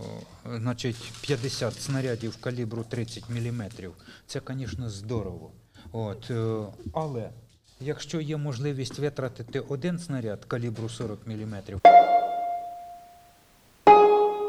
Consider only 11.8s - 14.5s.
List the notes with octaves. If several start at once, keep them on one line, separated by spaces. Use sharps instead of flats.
F5
G#4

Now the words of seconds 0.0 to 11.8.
значить, 50 снарядів калібру 30 мм, це, звісно, здорово. От, е, але якщо є можливість витратити один снаряд калібру 40 мм